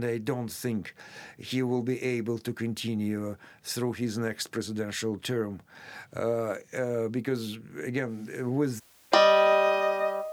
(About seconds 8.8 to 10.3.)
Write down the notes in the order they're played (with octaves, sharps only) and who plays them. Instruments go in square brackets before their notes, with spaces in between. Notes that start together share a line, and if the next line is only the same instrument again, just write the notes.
[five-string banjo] G3 [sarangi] D#5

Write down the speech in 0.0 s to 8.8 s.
I don't think he will be able to continue through his next presidential term. Uh, uh, because, again, with